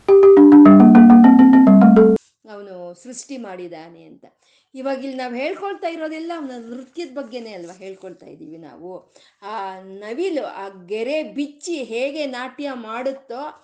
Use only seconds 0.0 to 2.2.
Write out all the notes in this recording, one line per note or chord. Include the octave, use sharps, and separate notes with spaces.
G4
G4
D4
D4
G3
A#3
A#3
A#3
C4
C4
C4
G3
A3
A4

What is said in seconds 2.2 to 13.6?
ಅವನು ಸೃಷ್ಟಿ ಮಾಡಿದ್ದಾನೆ ಅಂತ. ಇವಾಗ ಇಲ್ಲಿ ನಾವು ಹೇಳ್ಕೊಳ್ತಾ ಇರೋದೆಲ್ಲ ಅವನ ನೃತ್ಯದ ಬಗ್ಗೆನೇ ಅಲ್ವಾ ಹೇಳ್ಕೊಳ್ತಾ ಇದ್ದೀವಿ ನಾವು. ಆ ನವಿಲು, ಆ ಗೆರೆ ಬಿಚ್ಚಿ ಹೇಗೆ ನಾಟ್ಯ ಮಾಡುತ್ತೋ